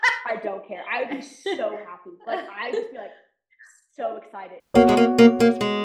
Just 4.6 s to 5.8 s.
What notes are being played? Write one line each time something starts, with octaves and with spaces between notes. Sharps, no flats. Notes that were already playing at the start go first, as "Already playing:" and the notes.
A#3 B3 F#4 C#5
G#3
A#3
A#3
A#3
G#3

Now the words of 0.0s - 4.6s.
I don't care. I would be so happy. Like I would be like so excited.